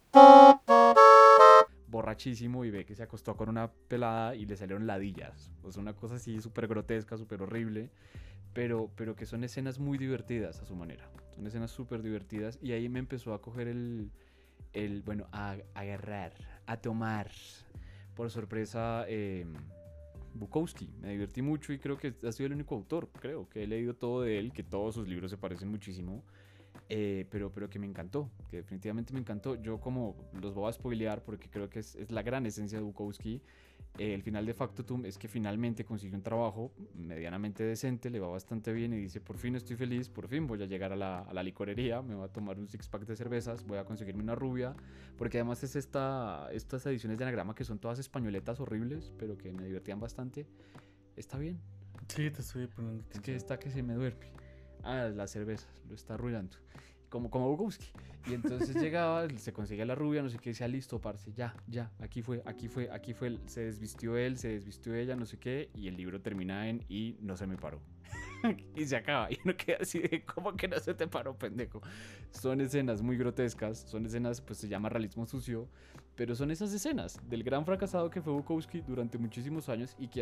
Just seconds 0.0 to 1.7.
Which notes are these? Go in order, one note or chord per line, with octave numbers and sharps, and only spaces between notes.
C4 C#4
A#3 C#5
A4 C#5
A4 C5 D#5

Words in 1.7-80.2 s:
borrachísimo y ve que se acostó con una pelada y le salieron ladillas. O sea, una cosa así súper grotesca, súper horrible, pero, pero que son escenas muy divertidas a su manera. Son escenas súper divertidas y ahí me empezó a coger el, el bueno, a, agarrar, a tomar por sorpresa eh, Bukowski. Me divertí mucho y creo que ha sido el único autor, creo, que he leído todo de él, que todos sus libros se parecen muchísimo. Eh, pero, pero que me encantó, que definitivamente me encantó. Yo como los voy a spoilear porque creo que es, es la gran esencia de Bukowski. eh, el final de Factotum es que finalmente consigue un trabajo medianamente decente, le va bastante bien y dice, por fin estoy feliz, por fin voy a llegar a la, a la licorería, me voy a tomar un six pack de cervezas, voy a conseguirme una rubia, porque además es esta, estas ediciones de anagrama que son todas españoletas horribles, pero que me divertían bastante. Está bien, Sí, te estoy poniendo. es que está que se me duerme. Ah, las cervezas, lo está arruinando. Como, como Bukowski. Y entonces llegaba, se conseguía la rubia, no sé qué, decía, listo, parce, ya, ya, aquí fue, aquí fue, aquí fue. él". Se desvistió él, se desvistió ella, no sé qué, y el libro termina en y no se me paró. y se acaba. Y uno queda así de, ¿cómo que no se te paró, pendejo? Son escenas muy grotescas, son escenas, pues se llama realismo sucio, pero son esas escenas del gran fracasado que fue Bukowski durante muchísimos años y que